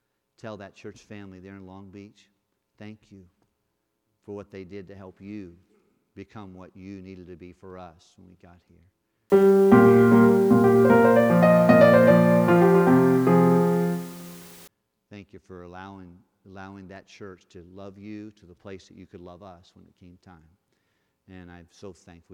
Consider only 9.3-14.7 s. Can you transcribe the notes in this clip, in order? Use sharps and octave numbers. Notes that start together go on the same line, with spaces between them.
G3
A#2 G4
G3 A#3
A#2
G4
C5
A#2 A#4
C5
D5
F3
D#5
A#2 D#5
D5
C5
F3 D5
F3 F4
G4
F4
C3 G4
F3 G#4